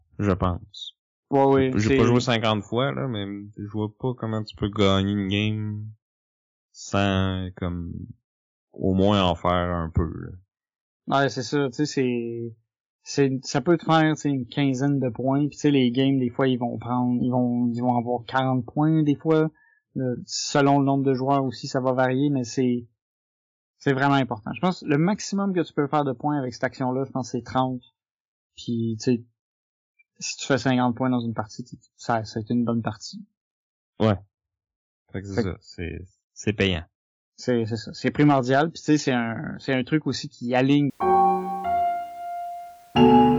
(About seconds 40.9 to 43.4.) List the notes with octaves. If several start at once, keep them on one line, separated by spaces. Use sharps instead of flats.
F#3 G5 C#6
F5
D2 B2 A4 G#5 F7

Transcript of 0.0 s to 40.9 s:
je pense. Ouais, oui. J'ai pas joué 50 fois, là, mais je vois pas comment tu peux gagner une game sans, comme, au moins en faire un peu. Ouais, c'est ça, tu sais, c'est c'est ça peut te faire une quinzaine de points puis tu sais les games des fois ils vont prendre ils vont ils vont avoir 40 points des fois. Selon le nombre de joueurs aussi ça va varier mais c'est c'est vraiment important. Je pense le maximum que tu peux faire de points avec cette action là je pense c'est 30 puis tu sais si tu fais 50 points dans une partie ça ça a été une bonne partie. Ouais. C'est ça c'est c'est payant. c'est c'est ça c'est primordial puis tu sais c'est un c'est un truc aussi qui aligne